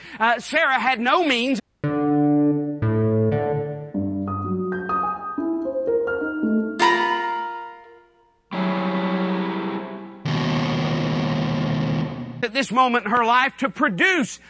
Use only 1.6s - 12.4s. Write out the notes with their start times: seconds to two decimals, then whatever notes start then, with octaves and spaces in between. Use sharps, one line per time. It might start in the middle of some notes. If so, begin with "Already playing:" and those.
1.84 D3
2.82 A2
3.32 D3
3.94 G2
4.28 D#6
4.44 F#3
4.72 G6
4.89 D#6
5.03 G#5
5.38 E4
5.65 C5
5.87 A#4
6.07 F6
6.21 D#4
6.43 A3
6.79 F4 A#4 A#5 B5
8.53 F#3 G3 E4 G#4
10.25 D#2 B2